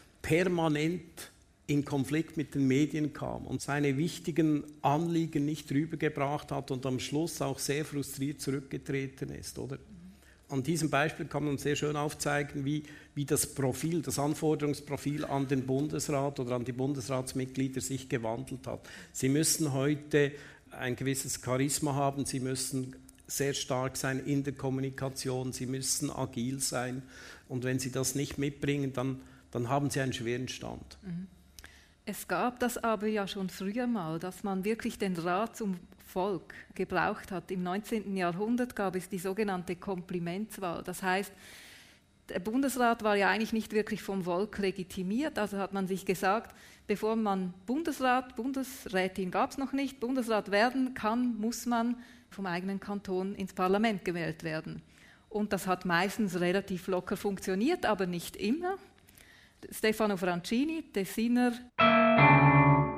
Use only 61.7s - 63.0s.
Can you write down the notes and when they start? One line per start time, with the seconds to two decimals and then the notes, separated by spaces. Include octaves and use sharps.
61.80 A#3 E5
62.17 D2 C#3 D4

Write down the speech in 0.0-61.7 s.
permanent in Konflikt mit den Medien kam und seine wichtigen Anliegen nicht rübergebracht hat und am Schluss auch sehr frustriert zurückgetreten ist, oder? An diesem Beispiel kann man sehr schön aufzeigen, wie, wie das Profil, das Anforderungsprofil an den Bundesrat oder an die Bundesratsmitglieder sich gewandelt hat. Sie müssen heute ein gewisses Charisma haben, sie müssen sehr stark sein in der Kommunikation, sie müssen agil sein und wenn sie das nicht mitbringen, dann, dann haben sie einen schweren Stand. Mhm. Es gab das aber ja schon früher mal, dass man wirklich den Rat zum Volk gebraucht hat. Im 19. Jahrhundert gab es die sogenannte Komplimentswahl. Das heißt, der Bundesrat war ja eigentlich nicht wirklich vom Volk legitimiert, also hat man sich gesagt, bevor man Bundesrat, Bundesrätin gab es noch nicht, Bundesrat werden kann, muss man vom eigenen Kanton ins Parlament gewählt werden. Und das hat meistens relativ locker funktioniert, aber nicht immer. Stefano Francini, Tessiner